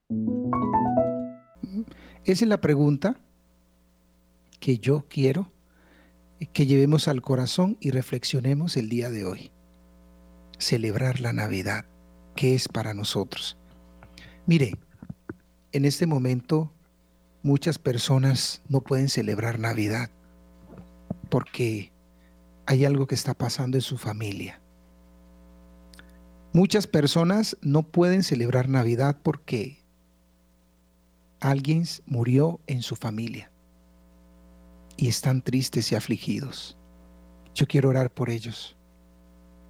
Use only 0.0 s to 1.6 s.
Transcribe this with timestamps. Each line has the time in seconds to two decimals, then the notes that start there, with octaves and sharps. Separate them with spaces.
0.10 A2
0.27 B3
0.44 B2
0.53 C#6
0.62 G#3 B5
0.73 A5
0.79 B2
0.85 F#5
0.96 B3 E5